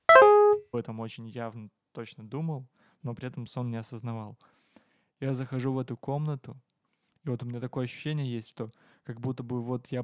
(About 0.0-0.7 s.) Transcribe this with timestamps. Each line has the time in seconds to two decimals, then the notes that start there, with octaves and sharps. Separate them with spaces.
0.09 E5
0.15 C5
0.22 G#4